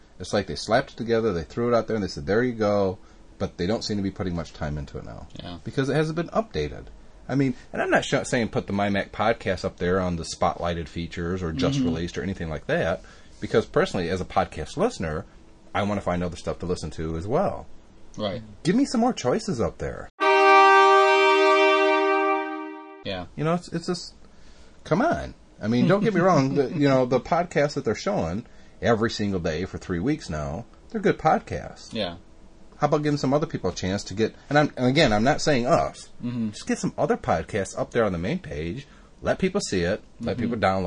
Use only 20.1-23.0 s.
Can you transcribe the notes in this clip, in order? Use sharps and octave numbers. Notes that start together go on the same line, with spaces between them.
D#4 G4